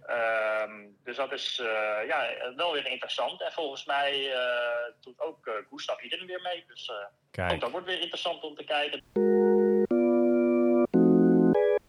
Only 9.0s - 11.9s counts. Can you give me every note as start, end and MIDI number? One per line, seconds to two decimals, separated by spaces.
9.16 9.85 56
9.16 9.85 66
9.16 9.85 70
9.91 10.85 59
9.91 10.85 65
9.91 10.85 74
10.94 11.53 53
10.94 11.53 57
10.94 11.53 60
10.94 11.53 63
10.94 11.53 66
11.55 11.77 68
11.55 11.77 71
11.55 11.77 74
11.55 11.77 80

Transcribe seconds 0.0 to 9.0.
Ehm, dus dat is ja, wel weer interessant. En volgens mij doet ook Gustav Iden weer mee. Dus ook dat wordt weer interessant om te kijken.